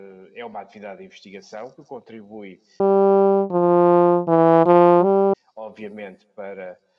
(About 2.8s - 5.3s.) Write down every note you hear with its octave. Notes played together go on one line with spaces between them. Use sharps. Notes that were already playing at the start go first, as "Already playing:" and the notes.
Already playing: G3
F3
E3
F3
G3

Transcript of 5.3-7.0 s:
obviamente, para